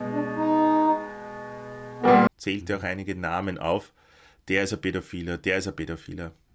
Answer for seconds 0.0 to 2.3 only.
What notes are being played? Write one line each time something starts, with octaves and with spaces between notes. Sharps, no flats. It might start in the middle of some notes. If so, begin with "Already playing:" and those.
Already playing: B2 G#3 B3
D4
D#4
A#2 G3 A#3 B3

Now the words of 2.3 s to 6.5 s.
Zählte auch einige Namen auf. Der ist ein Pädophiler, der ist ein Pädophiler,